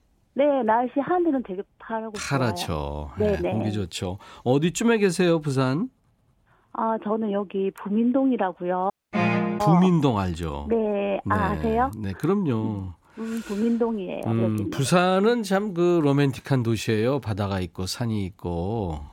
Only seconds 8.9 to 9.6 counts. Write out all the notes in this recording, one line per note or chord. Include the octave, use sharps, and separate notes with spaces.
A#2 F3 G#3 F#4